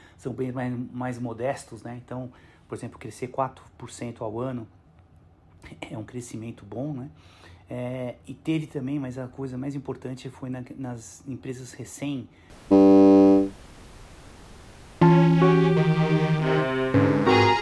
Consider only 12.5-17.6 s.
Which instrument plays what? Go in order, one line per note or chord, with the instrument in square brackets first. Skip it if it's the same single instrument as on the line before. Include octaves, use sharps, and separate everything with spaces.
[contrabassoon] G2
[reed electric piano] E3 [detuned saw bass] C#4 [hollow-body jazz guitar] F4 A5
[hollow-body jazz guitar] F#4 [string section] G4
[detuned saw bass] D#3
[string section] C3
[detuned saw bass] G#2 [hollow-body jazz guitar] D3 C#4 [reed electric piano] B4
[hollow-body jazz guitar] C4 F#4 A#4 [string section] F4 G#4 A#5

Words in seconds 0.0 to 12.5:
são bem mais, mais modestos, né? Então, por exemplo, crescer 4% ao ano é um crescimento bom, né? É, e teve também, mas a coisa mais importante foi na, nas empresas recém